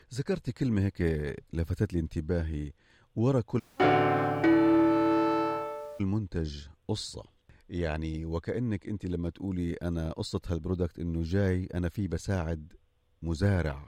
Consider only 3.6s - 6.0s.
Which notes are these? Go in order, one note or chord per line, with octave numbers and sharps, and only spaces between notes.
A1 D3 C4 F#4 D5 F5
E4 A4 D5